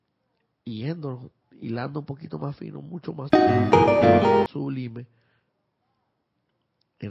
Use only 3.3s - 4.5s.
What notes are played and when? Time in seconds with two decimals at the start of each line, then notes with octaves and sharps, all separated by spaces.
3.33 D#4 F#4
3.47 G#2 B2
3.73 C#2 F#2 B2 E3 G#4 A#4
3.88 D5
4.02 G2 B2 D#3 A3 A#3 F4
4.21 G#3 G4 A#4